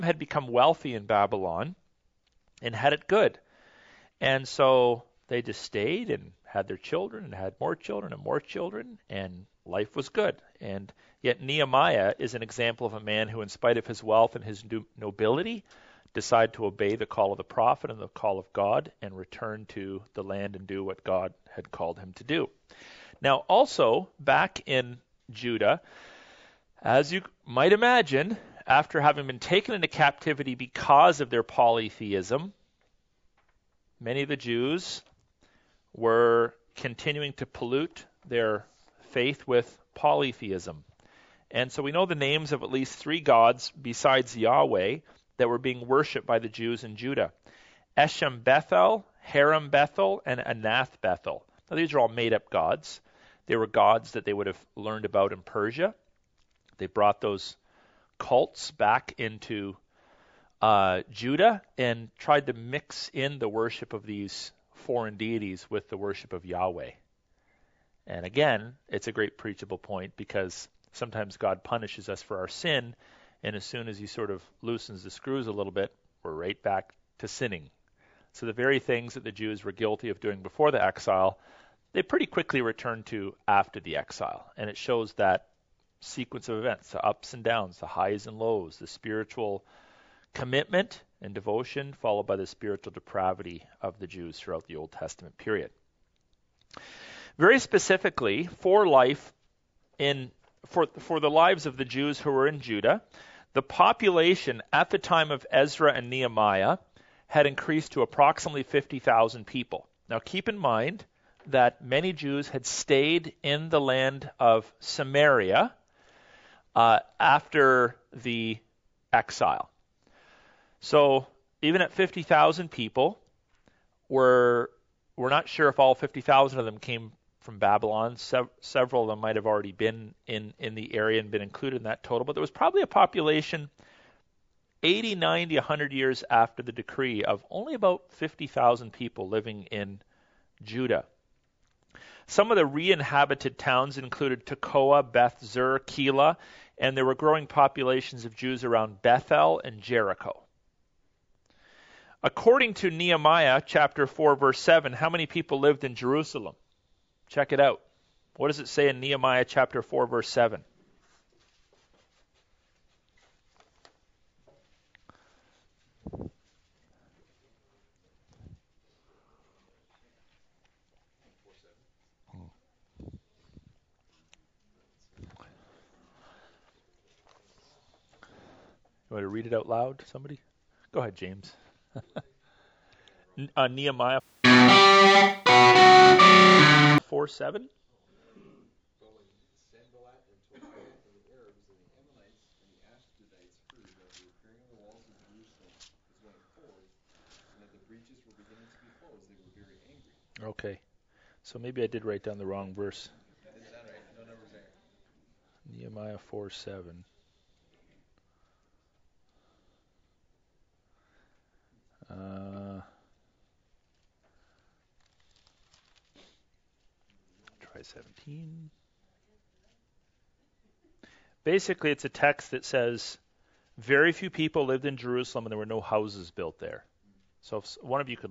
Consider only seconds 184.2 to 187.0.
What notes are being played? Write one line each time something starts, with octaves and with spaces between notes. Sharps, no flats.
B2
G3 G4
F#4 B4
C#2 F#4
F#3 D5
D3